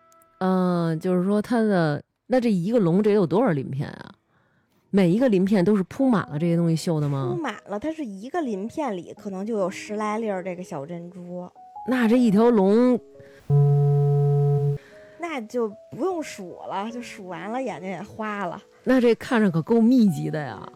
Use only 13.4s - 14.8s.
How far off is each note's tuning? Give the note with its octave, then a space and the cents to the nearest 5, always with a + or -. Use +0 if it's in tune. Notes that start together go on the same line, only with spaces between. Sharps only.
D3 -45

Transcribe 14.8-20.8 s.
那就不用数了，就数完了眼睛也花了。那这看着可够密集的呀！